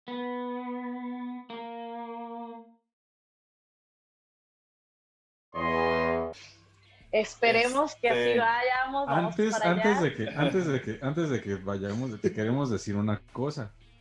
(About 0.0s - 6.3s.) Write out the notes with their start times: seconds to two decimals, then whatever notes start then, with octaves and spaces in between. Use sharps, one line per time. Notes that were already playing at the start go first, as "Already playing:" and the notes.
0.08 B3
1.50 A#3
5.54 E2 C#5 D#5 C6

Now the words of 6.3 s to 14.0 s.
Esperemos que Este, así vayamos. vamos Antes, allá. antes, de que, antes, de que, antes de que vayamos, te queremos decir una cosa.